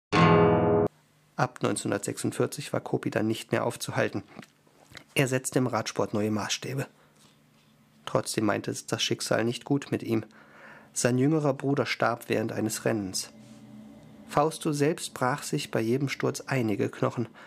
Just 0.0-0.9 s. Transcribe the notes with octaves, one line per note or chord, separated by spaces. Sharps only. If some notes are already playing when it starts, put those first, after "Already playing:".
E2 G#2 B2 F3